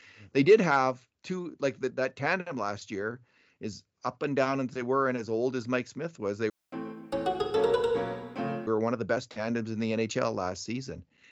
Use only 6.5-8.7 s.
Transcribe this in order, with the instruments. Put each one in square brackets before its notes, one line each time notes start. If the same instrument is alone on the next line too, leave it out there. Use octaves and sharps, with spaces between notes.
[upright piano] E3 A3 C4
[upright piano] E3 A3 C4 [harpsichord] C#4
[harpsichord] F#4
G#4
[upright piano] B2 F#3 A#3 C#4 [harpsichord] A4
[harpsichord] A#4
B4
A#4
[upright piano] B2 F#3 A#3 C#4
C#3 F3 A3 C4